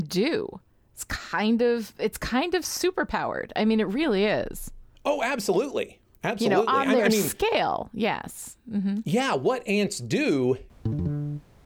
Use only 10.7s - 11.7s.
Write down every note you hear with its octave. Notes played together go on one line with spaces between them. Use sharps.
A2
D3
F2
D3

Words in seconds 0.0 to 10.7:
do, it's kind of, it's kind of superpowered. I mean, it really is. Oh, absolutely. You Absolutely. know, on I- their I mean, scale, yes. Mm-hmm. Yeah, what ants do